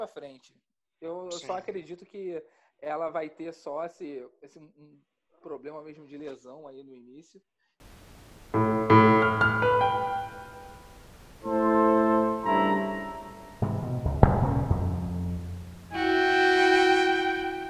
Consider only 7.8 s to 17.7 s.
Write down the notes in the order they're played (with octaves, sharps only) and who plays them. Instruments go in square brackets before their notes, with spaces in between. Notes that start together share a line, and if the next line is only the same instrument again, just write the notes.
[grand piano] A2
A2
F6
F6
B4
G5
[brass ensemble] A2 E4 A4 C5
G2 C#3 A3 E4 A#5
[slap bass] G#2 C3 E3
B2
C#2
D1 G#1
A#2 C#3 C#4
F2
[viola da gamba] E4 F#4 [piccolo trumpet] G5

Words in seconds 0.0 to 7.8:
para frente. Eu, eu só acredito que ela vai ter só esse, esse um problema mesmo de lesão aí no início.